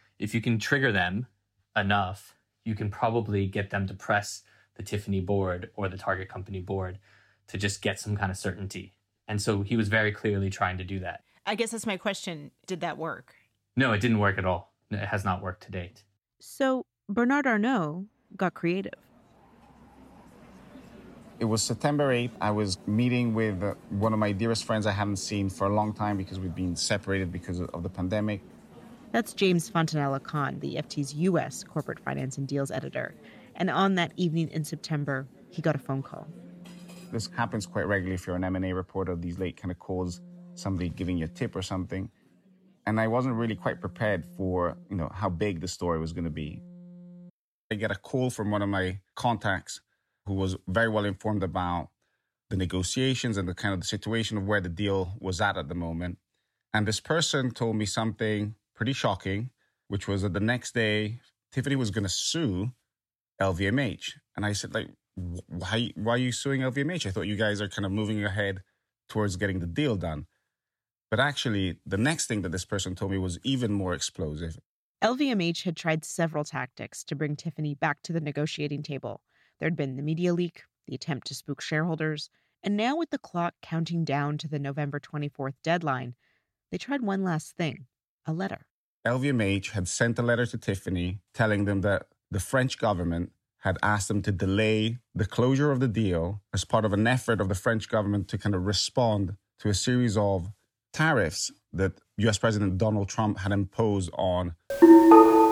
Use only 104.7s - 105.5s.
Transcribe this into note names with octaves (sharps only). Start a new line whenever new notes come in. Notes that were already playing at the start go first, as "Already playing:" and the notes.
Already playing: C#5
E4
A4 A5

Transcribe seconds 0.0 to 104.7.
if you can trigger them enough you can probably get them to press the Tiffany board or the target company board to just get some kind of certainty. And so he was very clearly trying to do that. I guess that's my question. Did that work? No, it didn't work at all. It has not worked to date. So Bernard Arnault got creative. It was September 8th. I was meeting with uh, one of my dearest friends I hadn't seen for a long time because we've been separated because of the pandemic. That's James Fontanella Khan, the FT's U.S. corporate finance and deals editor. And on that evening in September, he got a phone call. This happens quite regularly if you're an M&A reporter, these late kind of calls, somebody giving you a tip or something. And I wasn't really quite prepared for, you know, how big the story was going to be. I get a call from one of my contacts who was very well informed about the negotiations and the kind of the situation of where the deal was at at the moment And this person told me something pretty shocking, which was that the next day, Tiffany was going to sue LVMH. And I said, like, why, why are you suing LVMH? I thought you guys are kind of moving ahead towards getting the deal done. But actually, the next thing that this person told me was even more explosive. LVMH had tried several tactics to bring Tiffany back to the negotiating table. There'd been the media leak, the attempt to spook shareholders, and now with the clock counting down to the November 24th deadline, they tried one last thing a letter. LVMH had sent a letter to Tiffany telling them that the French government had asked them to delay the closure of the deal as part of an effort of the French government to kind of respond to a series of tariffs that US President Donald Trump had imposed on